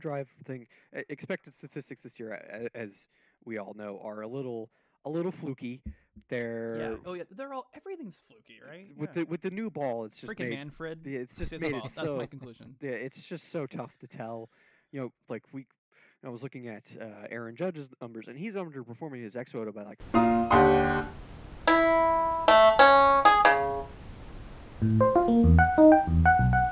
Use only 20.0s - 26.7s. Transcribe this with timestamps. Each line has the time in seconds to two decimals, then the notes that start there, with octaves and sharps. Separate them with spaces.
20.14 A#2 F4 F5 A#5 D#6
20.51 D#2 D3 G4 F#5 C6 D#6
21.67 E4
22.48 A3
22.79 C#4
23.25 G#4
23.45 C#3
24.82 A2
25.01 C5
25.16 F4
25.28 A#3
25.44 E2
25.59 F#5
25.78 D#4
25.92 G5
26.07 E2
26.26 F#5
26.39 B1
26.53 F#5